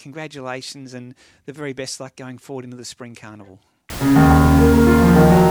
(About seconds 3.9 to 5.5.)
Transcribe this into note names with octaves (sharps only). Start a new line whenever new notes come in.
C#3
D#2
D#2
C#3
A#3
A#3
F4
F3
D#3
F#3